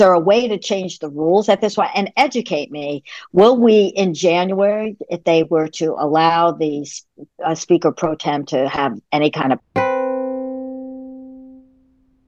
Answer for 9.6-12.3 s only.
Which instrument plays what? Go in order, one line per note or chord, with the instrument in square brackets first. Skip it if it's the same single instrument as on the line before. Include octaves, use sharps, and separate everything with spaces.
[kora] C4 B4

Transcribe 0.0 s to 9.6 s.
there a way to change the rules at this point? And educate me will we in january if they were to allow the uh, speaker pro tem to have any kind of